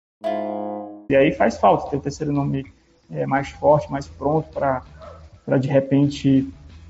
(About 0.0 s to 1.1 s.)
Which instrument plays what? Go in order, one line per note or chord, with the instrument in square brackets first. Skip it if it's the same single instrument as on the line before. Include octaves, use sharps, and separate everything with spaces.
[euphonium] G#2 [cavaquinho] E4 F4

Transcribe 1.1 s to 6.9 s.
E aí faz falta ter o terceiro nome é, mais forte, mais pronto para de repente